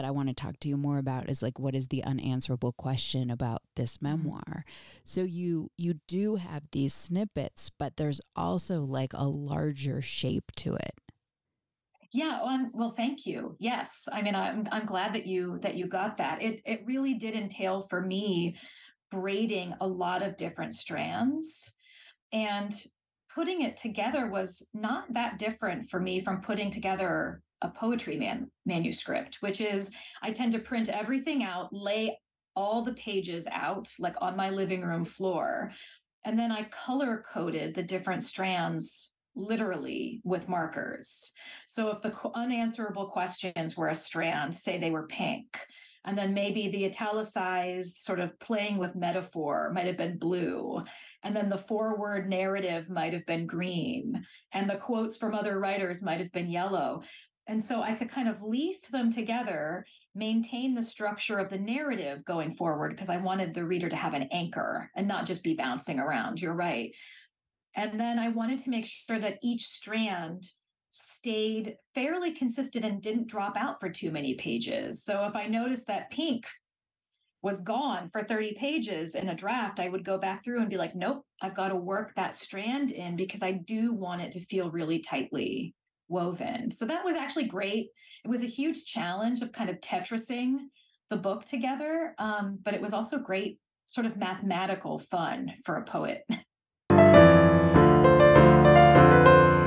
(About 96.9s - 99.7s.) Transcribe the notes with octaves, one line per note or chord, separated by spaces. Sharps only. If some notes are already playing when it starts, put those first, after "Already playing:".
Already playing: G2 D3 F3
E5
F2 E3 D5
D2 D3 F3
C5
D5
D2 D3 F3 C5
D5
F5
F2 D3 F3 C5
B4
C5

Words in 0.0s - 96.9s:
I want to talk to you more about is like what is the unanswerable question about this mm-hmm. memoir. So you you do have these snippets, but there's also like a larger shape to it. Yeah, oh, well, well, thank you. Yes, I mean, I'm I'm glad that you that you got that. It it really did entail for me braiding a lot of different strands, and putting it together was not that different for me from putting together a poetry man, manuscript, which is I tend to print everything out, lay all the pages out like on my living room floor, and then I color coded the different strands literally with markers. So if the unanswerable questions were a strand, say they were pink, and then maybe the italicized sort of playing with metaphor might have been blue. And then the forward narrative might have been green. And the quotes from other writers might have been yellow. And so I could kind of leaf them together, maintain the structure of the narrative going forward, because I wanted the reader to have an anchor and not just be bouncing around. You're right. And then I wanted to make sure that each strand stayed fairly consistent and didn't drop out for too many pages. So if I noticed that pink was gone for 30 pages in a draft, I would go back through and be like, nope, I've got to work that strand in because I do want it to feel really tightly woven. So that was actually great. It was a huge challenge of kind of tetrising the book together, um, but it was also great, sort of mathematical fun for a poet.